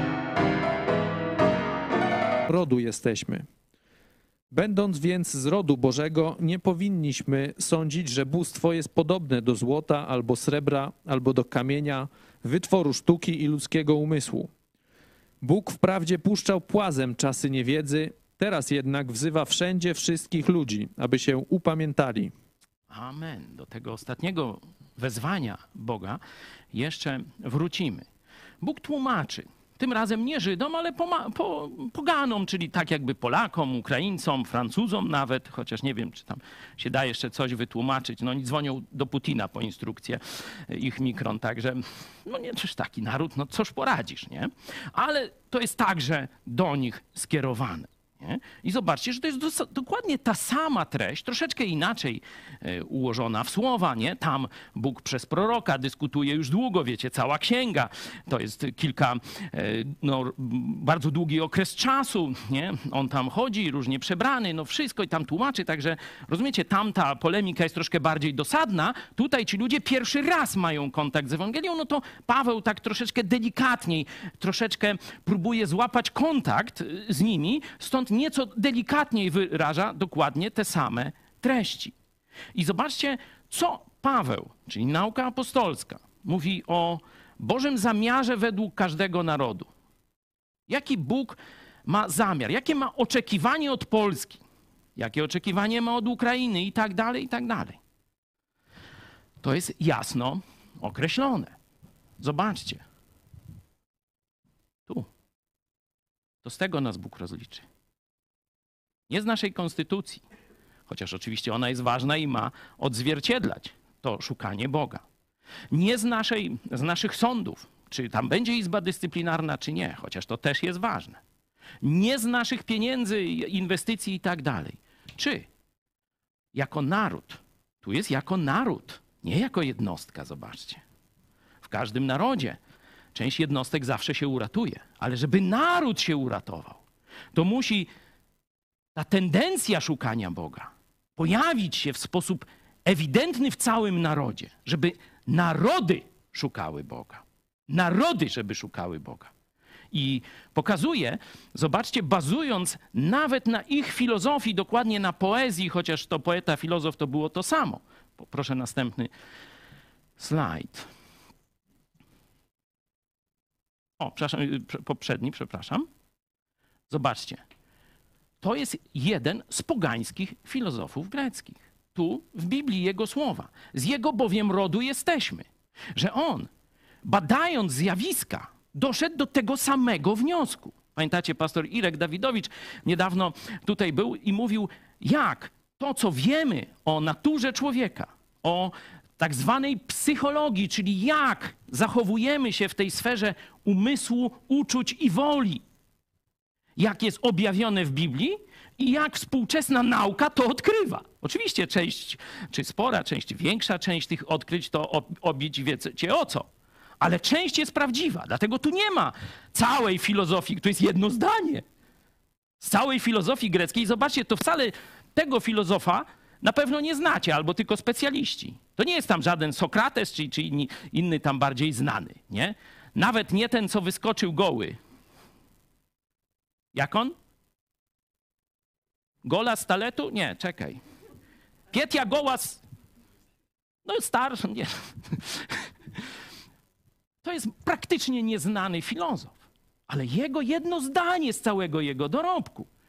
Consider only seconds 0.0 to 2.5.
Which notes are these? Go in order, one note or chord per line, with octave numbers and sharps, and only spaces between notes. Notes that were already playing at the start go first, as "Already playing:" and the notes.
Already playing: E2 C3 D#3
C#2 C3 D#3 G3 F5
E5
G#2 E3 G#3 B3 E4
C#2 C#3 F#3 A#3 D#5
B2 F#3 A3 D4 F4
F#5
F5
E5
D#5